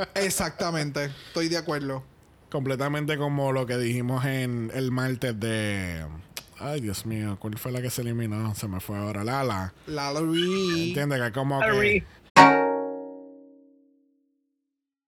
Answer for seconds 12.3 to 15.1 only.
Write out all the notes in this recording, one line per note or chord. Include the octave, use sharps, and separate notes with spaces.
C#4 D#4 F#4 A#4 A5 A#5